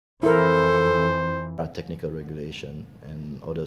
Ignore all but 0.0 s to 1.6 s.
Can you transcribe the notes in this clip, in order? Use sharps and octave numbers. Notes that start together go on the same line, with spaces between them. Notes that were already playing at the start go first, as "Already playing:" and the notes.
F2 E3 E4 A4 A#4 C5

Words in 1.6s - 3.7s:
are technical regulation and other